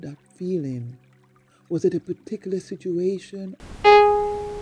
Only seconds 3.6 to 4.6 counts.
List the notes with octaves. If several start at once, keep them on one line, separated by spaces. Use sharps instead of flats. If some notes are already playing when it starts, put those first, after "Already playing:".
G#4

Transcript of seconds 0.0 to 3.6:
that feeling. Was it a particular situation